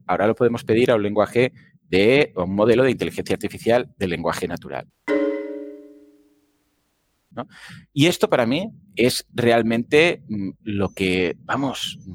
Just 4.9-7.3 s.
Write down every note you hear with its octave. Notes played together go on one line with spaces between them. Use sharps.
D4 D#4 G#4 A4 C#5 D5